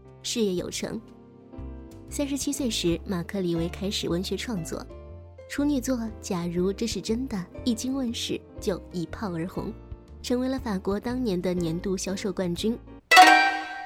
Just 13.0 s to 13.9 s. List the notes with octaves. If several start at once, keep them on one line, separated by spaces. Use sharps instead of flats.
E5
F#4
D#4
G5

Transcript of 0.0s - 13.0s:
事业有成。三十七岁时，马克·李维开始文学创作，处女作《假如这是真的》一经问世就一炮而红，成为了法国当年的年度销售冠军，